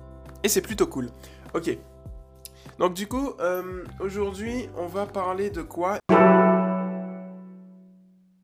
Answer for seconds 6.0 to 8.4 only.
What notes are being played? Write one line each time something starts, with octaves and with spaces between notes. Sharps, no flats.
F#3 E4 G4 A4 B4